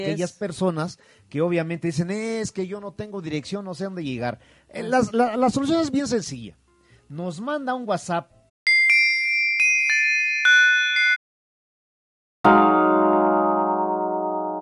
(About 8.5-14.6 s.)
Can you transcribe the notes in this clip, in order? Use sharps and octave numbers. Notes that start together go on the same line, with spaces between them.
C7
D7
D#7
A6
F#6
C7
F#3 G#3 D#4 F5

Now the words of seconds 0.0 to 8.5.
aquellas personas que obviamente dicen, es que yo no tengo dirección, no sé dónde llegar. Eh, las- la, la solución es bien sencilla. Nos manda un WhatsApp